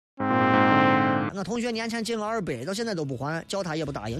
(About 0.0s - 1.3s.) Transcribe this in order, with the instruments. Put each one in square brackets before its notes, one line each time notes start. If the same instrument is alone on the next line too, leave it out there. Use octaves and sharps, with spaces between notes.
[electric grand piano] G#2 [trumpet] C4
[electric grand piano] A#2
G#2
G#2
D3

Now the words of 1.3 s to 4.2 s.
我同学年前借我二百，到现在都不还，叫他也不答应。